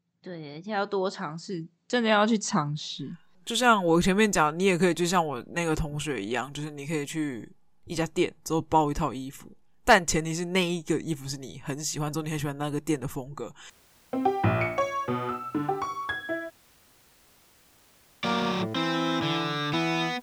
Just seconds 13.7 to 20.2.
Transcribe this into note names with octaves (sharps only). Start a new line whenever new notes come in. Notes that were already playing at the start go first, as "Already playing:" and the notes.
C4
G4
A#1
C#7
C#5
B2
E6
D3
G4
C#6
G#6
E4
F#3 A#3 D5
A2
E3 C4
D3
E3 B3